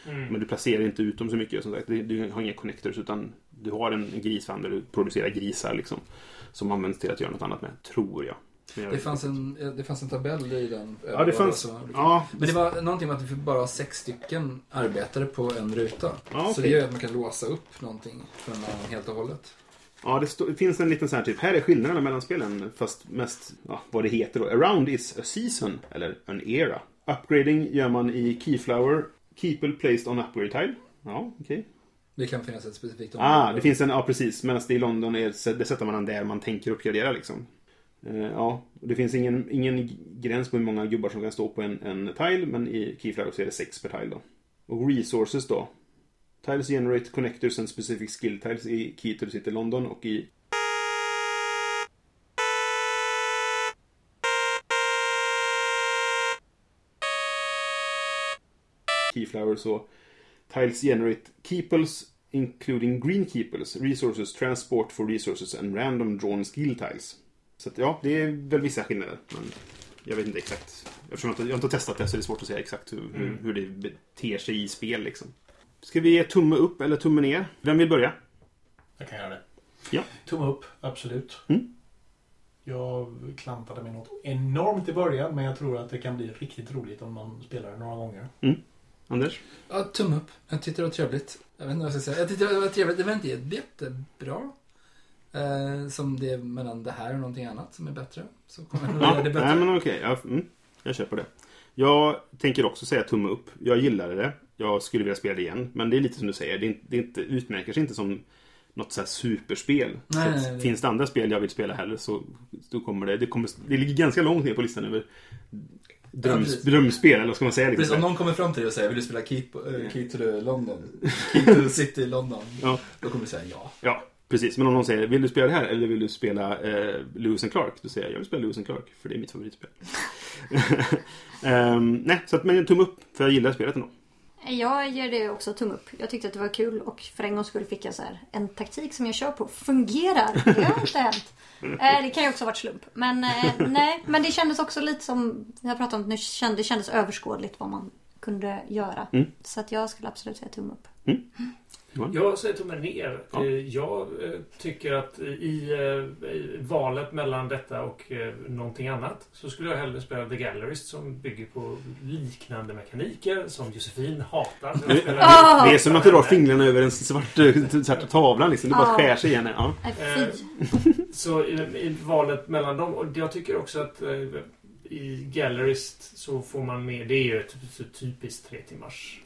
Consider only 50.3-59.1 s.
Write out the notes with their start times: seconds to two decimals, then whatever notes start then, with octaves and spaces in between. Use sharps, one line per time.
50.52 G#4 A#4
52.38 A4 B4
54.24 A#4 C5
54.70 A#4 C5
57.02 C#5 D#5
58.88 D5 E5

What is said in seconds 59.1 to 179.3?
Keyflower så Tiles generate keeples including green keeples, resources, transport for resources and random drawn skill tiles. Så att, ja, det är väl vissa skillnader. Men jag vet inte exakt. Eftersom jag inte, jag har inte testat det så är det svårt att säga exakt hur, hur, hur det beter sig i spel liksom. Ska vi ge tumme upp eller tumme ner? Vem vill börja? Jag kan göra det. Ja. Tumme upp, absolut. Mm. Jag klantade mig något enormt i början men jag tror att det kan bli riktigt roligt om man spelar det några gånger. Anders? Ja, tumme upp. Jag tyckte det var trevligt. Jag vet inte vad jag ska säga. Jag tyckte det var trevligt. Det var inte jättebra. Eh, som det är mellan det här och någonting annat som är bättre. Så kommer jag Ja, göra det bättre. nej men okej. Ja, mm, jag köper det. Jag tänker också säga tumme upp. Jag gillade det. Jag skulle vilja spela det igen. Men det är lite som du säger. Det, är inte, det är inte, utmärker sig inte som något så här superspel. Nej, så nej, nej. Finns det andra spel jag vill spela hellre så då kommer det, det, kommer, det ligger ganska långt ner på listan över dröms, precis. drömspel. Eller vad ska man säga? Precis, om Liksom. någon kommer fram till dig och säger vill du spela Key, uh, key to London? Key to City London. Ja. Då kommer du säga ja. Ja, precis. Men om någon säger vill du spela det här eller vill du spela eh, Lewis and Clark? Då säger jag jag vill spela Lewis and Clark för det är mitt favoritspel. Ehm, nej, så att, men en tumme upp för jag gillar spelet ändå. Jag ger det också tumme upp. Jag tyckte att det var kul och för en gångs skull fick jag så här, en taktik som jag kör på fungerar. Det har inte hänt. Eh, det kan ju också ha varit slump. Men eh, nej, men det kändes också lite som, jag pratade om det, kändes, det kändes överskådligt vad man kunde göra. Mm. Så att jag skulle absolut säga tumme upp. Jag säger tummen ner. Ja. Eh, Jag eh, tycker att i, eh, i valet mellan detta och någonting annat så skulle jag hellre spela The Gallerist som bygger på liknande mekaniker som Josefin hatar. Ah! Det är som att du drar fingrarna över en svart, svart tavla liksom. Det bara Ja. skär sig igen. Ja. Nej, Eh, fy. Så i, i valet mellan dem. Och jag tycker också att i Gallerist så får man med, det är ju ett så typiskt tre timmars.